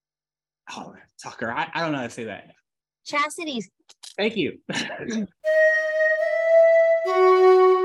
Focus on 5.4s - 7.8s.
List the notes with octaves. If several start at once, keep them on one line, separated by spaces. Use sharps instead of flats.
D#5
E5
F#4